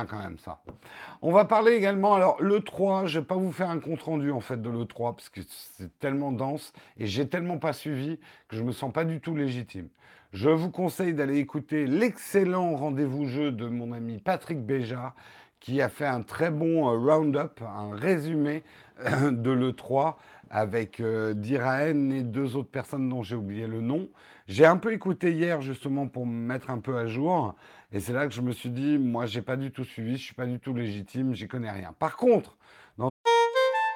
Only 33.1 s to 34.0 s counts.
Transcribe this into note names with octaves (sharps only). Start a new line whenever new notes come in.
A#4
C5
A5